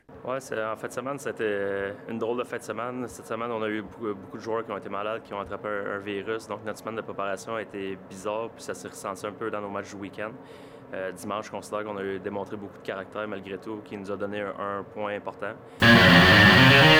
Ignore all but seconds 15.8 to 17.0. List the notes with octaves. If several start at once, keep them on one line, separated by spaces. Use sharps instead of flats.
A#2
F#2
F2
F#2
G#2
F#2
C3
C#3
D#3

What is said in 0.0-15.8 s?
Oui, en fin de semaine, c'était une drôle de fin de semaine. Cette semaine, on a eu beaucoup, de joueurs qui ont été malades, qui ont attrapé un, virus. Donc, notre semaine de préparation a été bizarre, puis ça s'est ressenti un peu dans nos matchs du week-end. Euh, dimanche, je considère qu'on a démontré beaucoup de caractère malgré tout, qui nous a donné un, point important.